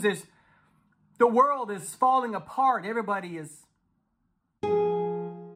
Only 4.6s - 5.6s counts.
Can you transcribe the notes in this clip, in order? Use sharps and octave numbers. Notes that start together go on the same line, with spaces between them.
F3 G#4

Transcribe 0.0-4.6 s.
There's, the world is falling apart. Everybody is